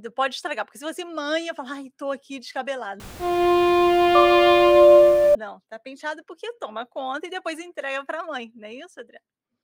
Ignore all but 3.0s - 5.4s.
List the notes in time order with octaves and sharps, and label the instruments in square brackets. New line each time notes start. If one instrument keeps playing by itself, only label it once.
[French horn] F4
[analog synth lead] D5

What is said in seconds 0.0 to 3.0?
Pode estragar, porque se você mãe, eu falo, ai, tô aqui descabelado.